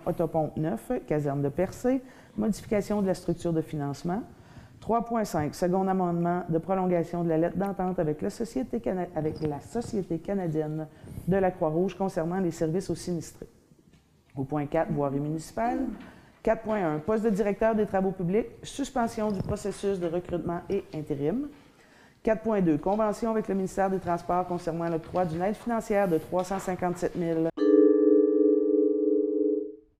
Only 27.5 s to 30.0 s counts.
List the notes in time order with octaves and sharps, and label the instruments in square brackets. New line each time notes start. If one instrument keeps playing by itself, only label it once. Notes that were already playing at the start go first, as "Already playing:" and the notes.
[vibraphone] D4 D#4 G#4 A4 B4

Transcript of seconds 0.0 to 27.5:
autopompe neuf, caserne de Percé, modification de la structure de financement. 3.5, second amendement de prolongation de la lettre d'entente avec la Société, avec la Société canadienne de la Croix-Rouge concernant les services aux sinistrés. Au point 4, voirie municipale. 4.1, poste de directeur des travaux publics, suspension du processus de recrutement et intérim. 4.2, convention avec le ministère des Transports concernant l'octroi d'une aide financière de 357